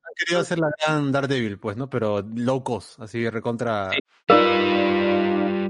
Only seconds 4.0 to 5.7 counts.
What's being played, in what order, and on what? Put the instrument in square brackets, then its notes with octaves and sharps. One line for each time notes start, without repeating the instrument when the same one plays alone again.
[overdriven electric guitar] G3 B4 [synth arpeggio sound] D#4 D5 F5 [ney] F4 [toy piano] A#4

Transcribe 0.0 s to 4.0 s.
querido hacer la gran Daredevil, pues, ¿no? Pero low cost, así recontra, sí.